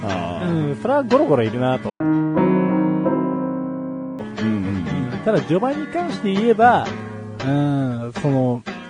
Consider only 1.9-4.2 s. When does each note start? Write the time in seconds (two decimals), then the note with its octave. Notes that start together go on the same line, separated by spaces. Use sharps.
2.00 D#3
2.35 F#3 C4 E4
2.69 D#3
3.04 F#3 C4 E4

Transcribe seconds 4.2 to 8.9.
うんうんただ序盤に関して言えば、うん、その、